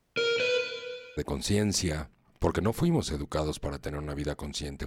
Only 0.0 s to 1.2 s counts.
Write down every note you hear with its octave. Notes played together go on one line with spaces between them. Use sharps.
A#4
B4